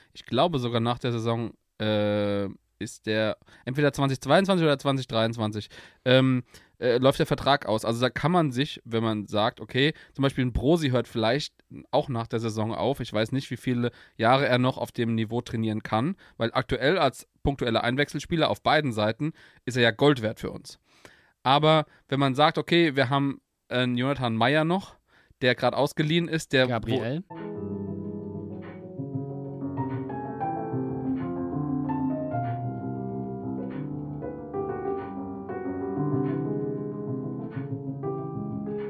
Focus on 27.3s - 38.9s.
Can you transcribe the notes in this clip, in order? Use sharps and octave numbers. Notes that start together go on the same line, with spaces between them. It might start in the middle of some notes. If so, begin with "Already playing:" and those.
Already playing: E3 A5
G#3
G2
G2
E3
G#3
G2
E3
F#3
F#3
F#3
C#3
C#3
F#3
F#3
F#2
C3 A#5
C3
A3 G#5
A3
E3 G5
A3
C3
D2
F2
F3
F2
D3
F2
F2 A5
F2
D#5
F2
B2 F5
B2
C2
C2
G3
C2
G3
C2
F#3 B4
D3
D2
D2
D2 B4
A#3
D2 G4
A#3 F#4
F#2 G4
G3
F#2
F#2
B3 F#4
F#2
G3
D3
C3
E3
G#3
G#3
G#3
G#3
C3
E3
A3
C#3
C#3
C#3
E3 G4
E3
C#2
C#2
G#4